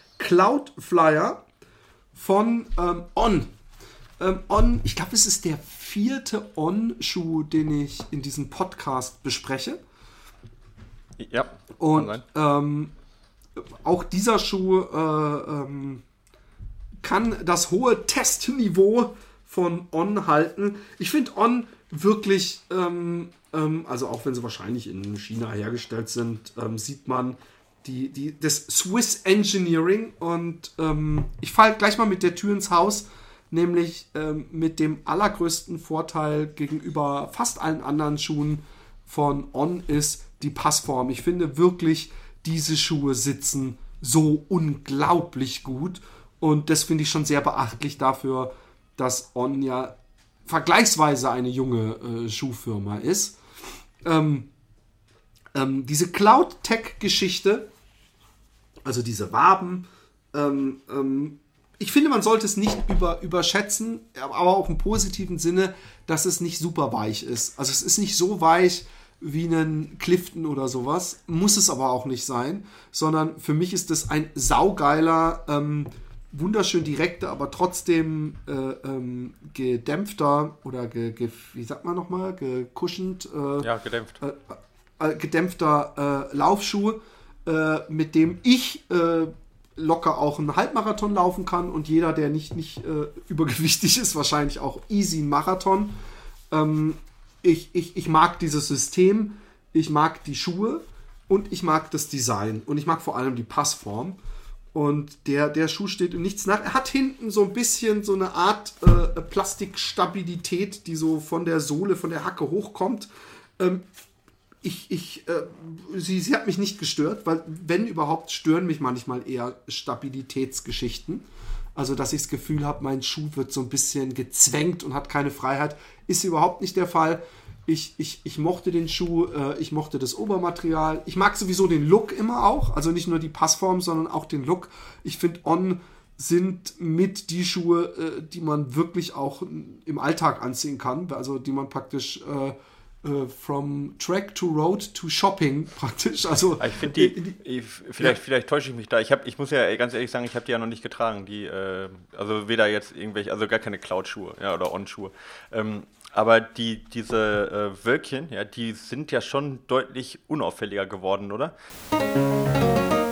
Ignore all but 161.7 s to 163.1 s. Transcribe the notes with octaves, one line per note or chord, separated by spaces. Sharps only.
D#4
G#3 C#4
C#3
G#3
C#2
C#4
F#3 A#3
F#3 C#4
A#3 D#4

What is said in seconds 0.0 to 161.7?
Cloud Flyer von ähm, On. Ähm, On, ich glaube, es ist der vierte On-Schuh, den ich in diesem Podcast bespreche. Ja, Und ähm, auch dieser Schuh äh, ähm, kann das hohe Testniveau von On halten. Ich finde On wirklich, ähm, ähm, also auch wenn sie wahrscheinlich in China hergestellt sind, ähm, sieht man, die, die, das Swiss Engineering. Und ähm, ich falle gleich mal mit der Tür ins Haus, nämlich ähm, mit dem allergrößten Vorteil gegenüber fast allen anderen Schuhen von On ist die Passform. Ich finde wirklich, diese Schuhe sitzen so unglaublich gut. Und das finde ich schon sehr beachtlich dafür, dass On ja vergleichsweise eine junge äh, Schuhfirma ist. Ähm, ähm, diese Cloud-Tech-Geschichte, also diese Waben, ähm, ähm, ich finde, man sollte es nicht über, überschätzen, aber auch im positiven Sinne, dass es nicht super weich ist. Also es ist nicht so weich wie einen Clifton oder sowas, muss es aber auch nicht sein, sondern für mich ist es ein saugeiler, ähm, wunderschön direkter, aber trotzdem äh, ähm, gedämpfter oder ge, ge, wie sagt man nochmal, gekuschend. Äh, ja, gedämpft. Äh, äh gedämpfter äh, Laufschuh, äh, mit dem ich locker auch einen Halbmarathon laufen kann und jeder, der nicht, nicht übergewichtig ist, wahrscheinlich auch easy einen Marathon. Ähm, ich, ich, ich mag dieses System, ich mag die Schuhe und ich mag das Design und ich mag vor allem die Passform. Und der, der Schuh steht ihm nichts nach. Er hat hinten so ein bisschen so eine Art äh, Plastikstabilität, die so von der Sohle, von der Hacke hochkommt. Ähm, ich, ich, äh, sie, sie hat mich nicht gestört, weil wenn überhaupt stören mich manchmal eher Stabilitätsgeschichten. Also, dass ich das Gefühl habe, mein Schuh wird so ein bisschen gezwängt und hat keine Freiheit, ist überhaupt nicht der Fall. Ich, ich, ich mochte den Schuh, äh, ich mochte das Obermaterial. Ich mag sowieso den Look immer auch. Also nicht nur die Passform, sondern auch den Look. Ich finde, On sind mit die Schuhe, äh, die man wirklich auch im Alltag anziehen kann. Also die man praktisch äh, from track to road to shopping praktisch. Also ich finde die, die, vielleicht, ja. vielleicht täusche ich mich da. Ich habe, ich muss ja ganz ehrlich sagen, ich habe die ja noch nicht getragen. Die, äh, also weder jetzt irgendwelche, also gar keine Cloud-Schuhe, ja oder On-Schuhe. Ähm, aber die, diese äh, Wölkchen, ja, die sind ja schon deutlich unauffälliger geworden, oder?